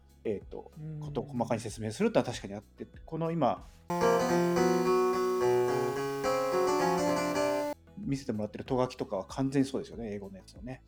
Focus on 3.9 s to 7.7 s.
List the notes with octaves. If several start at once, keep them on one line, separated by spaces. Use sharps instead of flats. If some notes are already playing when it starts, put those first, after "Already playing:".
Already playing: F3
C3 A#3
B3
F3
F#3 B3
F#3
F#3
B2
C#3
C#3
C#3 C4
F#3
D4
F3 C#4
D4
C3
D4
C3 D4